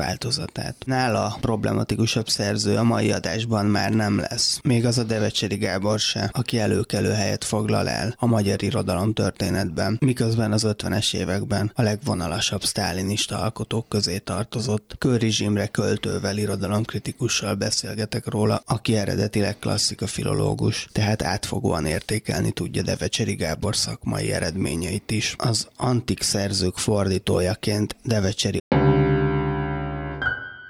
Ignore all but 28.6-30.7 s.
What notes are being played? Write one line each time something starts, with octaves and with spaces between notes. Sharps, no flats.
C#2 D3 G3
F#6 G6